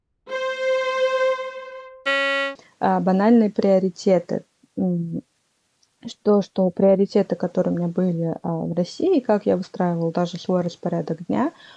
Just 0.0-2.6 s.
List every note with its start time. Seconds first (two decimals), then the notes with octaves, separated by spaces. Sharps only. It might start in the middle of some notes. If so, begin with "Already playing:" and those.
0.29 C5
2.06 C#4